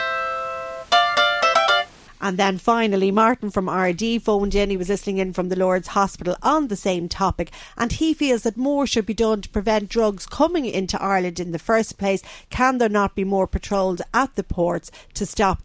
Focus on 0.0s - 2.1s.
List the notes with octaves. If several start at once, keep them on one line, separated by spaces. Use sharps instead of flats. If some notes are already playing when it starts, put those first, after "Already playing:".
Already playing: C5 E5
D5 F5
D5 F5
C5 E5
E5 G5
D5 F5